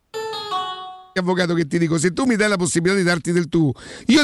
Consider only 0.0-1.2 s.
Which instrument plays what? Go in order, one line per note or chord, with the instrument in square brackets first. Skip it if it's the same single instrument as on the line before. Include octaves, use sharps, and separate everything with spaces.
[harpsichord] A4
G#4
F#4